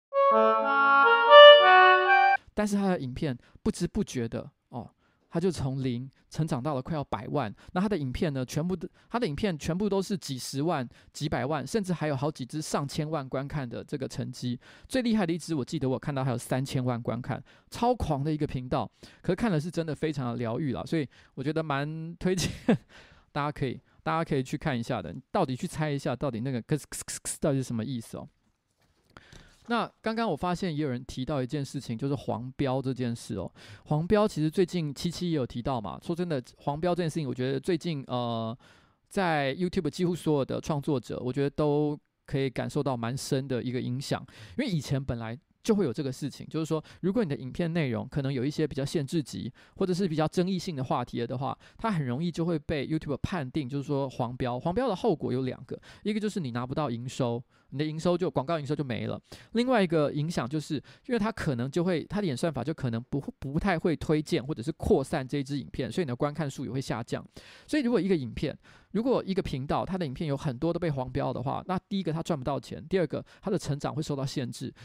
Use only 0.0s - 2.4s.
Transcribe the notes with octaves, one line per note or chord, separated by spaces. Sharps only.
C#5
A3
C#4
A#4
D5
F#4
G5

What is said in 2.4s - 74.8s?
但是他的影片不知不觉的。他就从零成长到了快要百万。那他的影片呢，全部的他的影片全部都是几十万、几百万，甚至还有好几支上千万观看的这个成绩。最厉害的一支，我记得我看到还有三千万观看，超狂的一个频道。可是看了是真的非常的疗愈了，所以我觉得蛮 推荐大家可以大家可以去看一下的。到底去猜一下，到底那个可是到底是什么意思哦？那刚刚我发现也有人提到一件事情，就是黄标这件事哦。黄标其实最近七七也有提到嘛。说真的，黄标这件事情，我觉得最近呃，在 YouTube 几乎所有的创作者，我觉得都可以感受到蛮深的一个影响。因为以前本来就会有这个事情，就是说，如果你的影片内容可能有一些比较限制级，或者是比较争议性的话题的话，它很容易就会被 YouTube 判定，就是说黄标。黄标的后果有两个，一个就是你拿不到营收。你的营收就广告营收就没了。另外一个影响就是，因为它可能就会它的演算法就可能不不太会推荐或者是扩散这一支影片，所以你的观看数也会下降。所以如果一个影片，如果一个频道它的影片有很多都被黄标的话，那第一个它赚不到钱，第二个它的成长会受到限制。